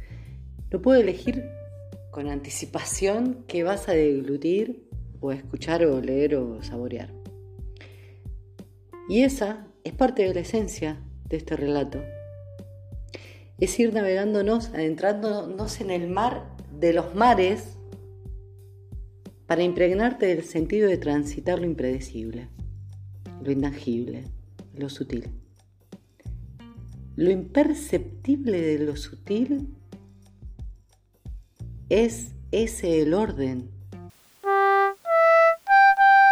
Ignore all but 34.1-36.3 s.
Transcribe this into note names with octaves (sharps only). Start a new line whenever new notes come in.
G4
E5
G5
G5